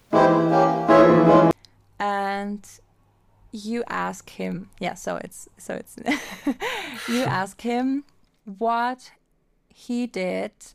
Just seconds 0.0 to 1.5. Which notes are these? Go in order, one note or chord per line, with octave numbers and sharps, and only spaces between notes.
E3 G#3 E4 G4 C5
A#3 C#4 G4
E3 F4 G#4 C#5 E5
F3
E3
E3 G#3 C#4 F4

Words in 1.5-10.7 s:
and you ask him yeah so it's so it's you ask him what he did